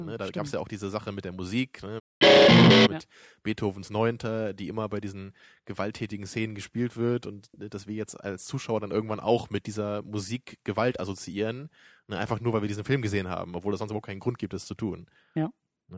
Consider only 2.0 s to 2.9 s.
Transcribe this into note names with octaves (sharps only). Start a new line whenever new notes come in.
E4 G#4 C#5 D5
B2 E3 F3 A#3
A3 G4 B4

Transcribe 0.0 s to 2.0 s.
ja, Ne? Da gab es ja auch diese Sache mit der Musik, ne?